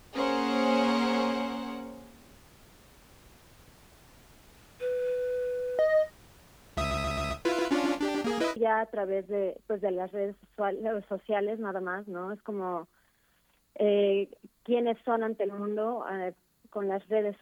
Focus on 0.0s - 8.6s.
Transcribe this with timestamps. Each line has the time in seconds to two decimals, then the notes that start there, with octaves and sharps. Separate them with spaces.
0.15 A#3 C#4 G#4 A#4 C5 F#5
4.80 B4
5.79 D#5
6.77 C#2 E5 D#6
7.45 E4 F4 B4
7.71 C#4 D4 F4
8.01 D4 G4
8.24 A#3 G#4
8.40 E4 B4 D#5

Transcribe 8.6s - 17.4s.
ya a través de pues de las redes sociales nada más, ¿no? Es como eh, quiénes son ante el mundo con las redes